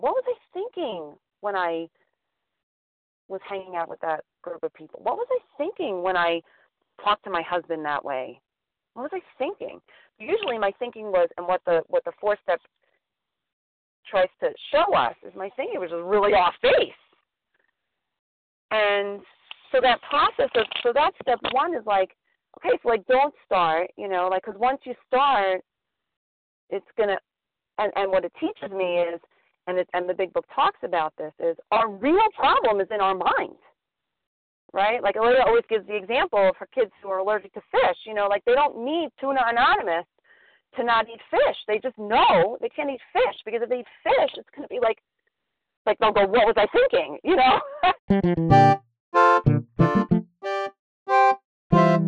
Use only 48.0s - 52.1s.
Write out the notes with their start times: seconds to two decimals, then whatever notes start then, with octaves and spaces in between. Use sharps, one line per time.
48.10 G3
48.23 F3
48.37 E3
48.50 A#2 D3 G4 D5 G5
49.14 F4 A4 C5 F5
49.46 A#2 D3
49.79 C3 E3 D4 F4 A4 D5
49.95 G3 A#3
50.11 F3 A3
50.43 G4 D5 G5
51.08 G4 C5 G5
51.72 E3 G3 F4 C5 E5